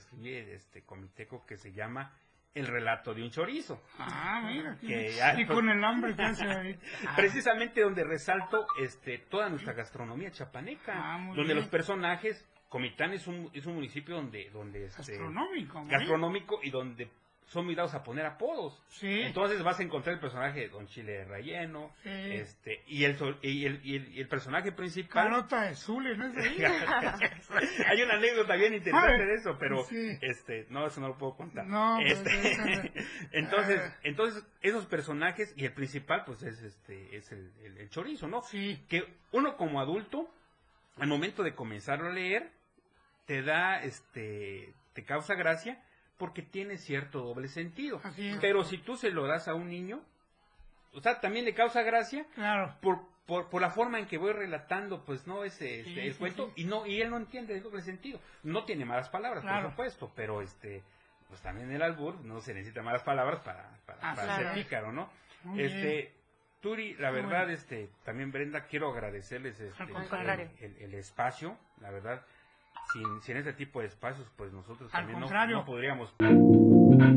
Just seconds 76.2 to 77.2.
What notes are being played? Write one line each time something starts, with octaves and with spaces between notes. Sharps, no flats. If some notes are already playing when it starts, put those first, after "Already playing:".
Already playing: A2
F3 A#3 D4
A2
F3 A#3 D4
C3